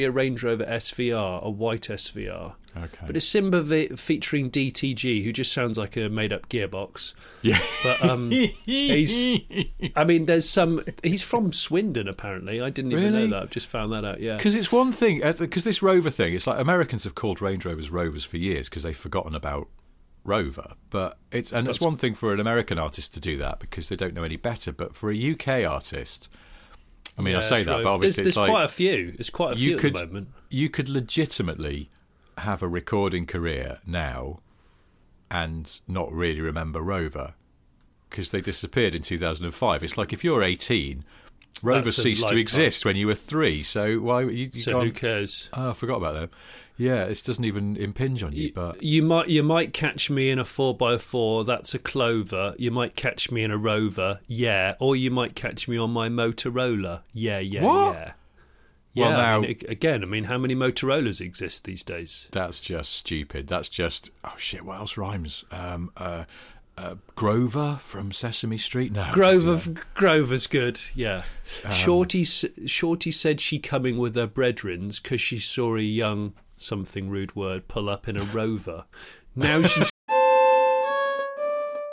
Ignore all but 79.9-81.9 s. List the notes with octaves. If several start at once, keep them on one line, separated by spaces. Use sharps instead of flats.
C5 A5
C#5
D5